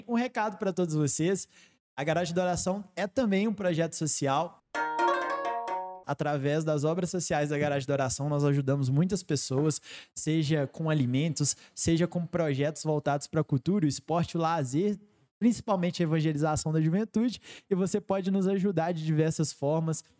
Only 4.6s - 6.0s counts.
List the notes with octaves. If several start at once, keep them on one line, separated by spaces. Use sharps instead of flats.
D#3 A#4
F4 A#4
C#5
C5
D#3
C#5
A#3
F#3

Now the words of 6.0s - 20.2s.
Através das obras sociais da Garagem da Oração, nós ajudamos muitas pessoas, seja com alimentos, seja com projetos voltados para a cultura, o esporte, o lazer, principalmente a evangelização da juventude, e você pode nos ajudar de diversas formas,